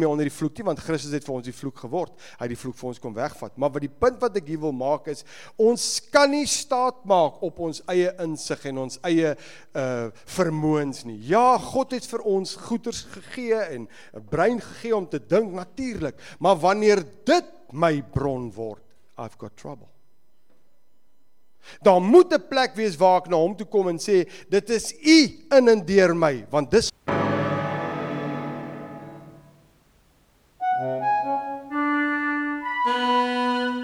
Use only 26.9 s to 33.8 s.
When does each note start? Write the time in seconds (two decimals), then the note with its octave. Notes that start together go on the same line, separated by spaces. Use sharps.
27.08 G#1 A2 D3 E3 F#3 B3
30.62 F#5
30.77 C3
31.02 G#5
31.23 C#4
31.71 D4
32.63 B5
32.86 B3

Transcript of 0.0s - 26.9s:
meer onder die vloek nie want Christus het vir ons die vloek geword. Hy het die vloek vir ons kom wegvat. Maar wat die punt wat ek hier wil maak is ons kan nie staat maak op ons eie insig en ons eie uh vermoëns nie. Ja, God het vir ons goeders gegee en 'n brein gegee om te dink natuurlik, maar wanneer dit my bron word, I've got trouble. Daar moet 'n plek wees waar ek na hom toe kom en sê dit is u in en deur my want dis